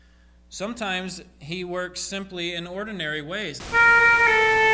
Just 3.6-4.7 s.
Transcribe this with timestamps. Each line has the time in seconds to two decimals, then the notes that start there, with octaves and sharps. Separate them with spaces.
3.73 A#4
4.00 A#4
4.18 A#4
4.27 A4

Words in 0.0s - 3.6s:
Sometimes he works simply in ordinary ways.